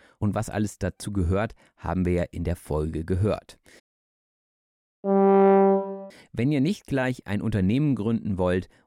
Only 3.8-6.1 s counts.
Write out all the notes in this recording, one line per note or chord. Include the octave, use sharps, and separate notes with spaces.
G3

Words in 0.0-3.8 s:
Und was alles dazu gehört, haben wir ja in der Folge gehört.